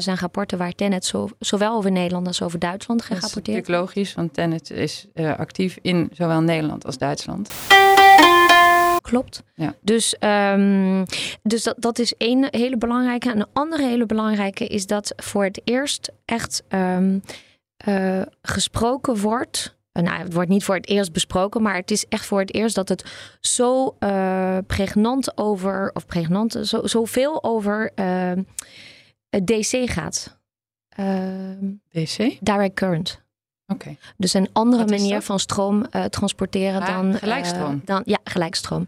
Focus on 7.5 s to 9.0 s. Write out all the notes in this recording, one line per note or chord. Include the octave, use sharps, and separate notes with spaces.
G4
G4
D#4
F4
F4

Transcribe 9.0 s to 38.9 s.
Klopt. Ja. Dus, um, dus dat, dat is één hele belangrijke. En een andere hele belangrijke is dat voor het eerst echt um, uh, gesproken wordt nou, het wordt niet voor het eerst besproken, maar het is echt voor het eerst dat het zo uh, pregnant over, of pregnant, zo, zoveel over uh, DC gaat. DC? Direct current. Okay. Dus een andere manier van stroom uh, transporteren ah, dan. Gelijkstroom. Uh, dan ja, gelijkstroom.